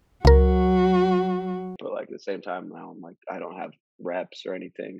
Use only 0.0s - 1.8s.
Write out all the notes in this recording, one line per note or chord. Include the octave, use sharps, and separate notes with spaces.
C#2 F#3 F#4 A#4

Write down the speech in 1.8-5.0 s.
But like at the same time, now I'm like, I don't have reps or anything,